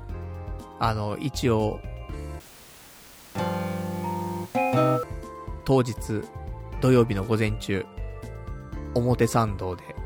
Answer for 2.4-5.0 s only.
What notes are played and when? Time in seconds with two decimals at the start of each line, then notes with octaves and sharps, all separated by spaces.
3.35 G2 F3
4.04 A#5
4.55 C4 F#5 G#5 D#7
4.73 C3 D#4 B4 E6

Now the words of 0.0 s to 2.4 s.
あの、一応、